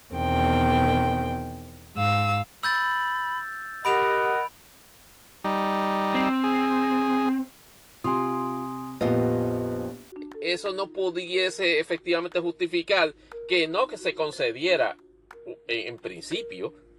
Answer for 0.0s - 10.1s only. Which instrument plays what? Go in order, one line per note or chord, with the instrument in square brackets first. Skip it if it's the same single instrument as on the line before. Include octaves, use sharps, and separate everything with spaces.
[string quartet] E2 B2 D#3 C4 G5
G#2 F5 E6
[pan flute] B5 [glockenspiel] E6 G6 A6
[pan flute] G4 [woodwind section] A#4 D#5 F#5 [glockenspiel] B5 D7 F7
[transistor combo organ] G3 D#4
[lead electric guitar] C4
[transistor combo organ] G#4
[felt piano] C3 [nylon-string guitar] F4 [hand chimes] G#5 C6 D#6
[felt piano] A#1 B3 G4 [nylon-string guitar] F2 F4 D#5 [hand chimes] B4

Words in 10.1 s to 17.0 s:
eso no pudiese efectivamente justificar que no que se concediera en principio